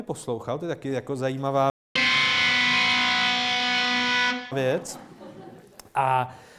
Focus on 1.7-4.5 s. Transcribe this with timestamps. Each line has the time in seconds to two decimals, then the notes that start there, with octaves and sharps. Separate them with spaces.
1.96 B3 C5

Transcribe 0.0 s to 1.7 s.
poslouchal, to je taky jako zajímavá